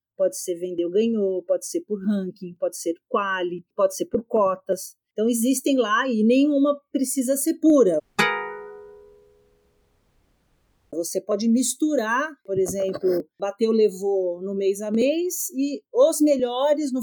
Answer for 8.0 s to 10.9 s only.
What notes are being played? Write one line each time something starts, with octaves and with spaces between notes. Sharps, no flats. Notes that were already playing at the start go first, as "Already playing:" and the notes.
G#4 A#4 B4 F#5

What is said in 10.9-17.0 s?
Você pode misturar, por exemplo, bateu, levou no mês a mês e os melhores no